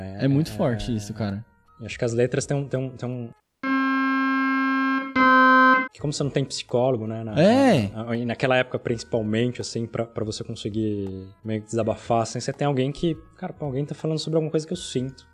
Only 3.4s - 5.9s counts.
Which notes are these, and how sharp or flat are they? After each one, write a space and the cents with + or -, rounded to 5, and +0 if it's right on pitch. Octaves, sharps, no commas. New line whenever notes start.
C4 +35
C4 -20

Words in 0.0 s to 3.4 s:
É, é muito é, forte isso, cara. Acho que as letras têm um, têm um, têm um.